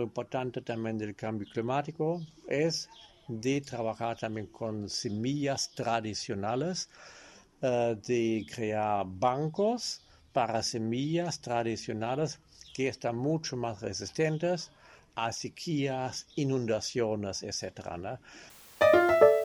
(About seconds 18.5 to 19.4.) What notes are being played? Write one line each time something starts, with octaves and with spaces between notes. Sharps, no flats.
D5 D#5
F4
E5
A4 D5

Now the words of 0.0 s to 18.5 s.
importante también del cambio climático es de trabajar también con semillas tradicionales, eh, de crear bancos para semillas tradicionales que están mucho más resistentes a sequías, inundaciones, etc.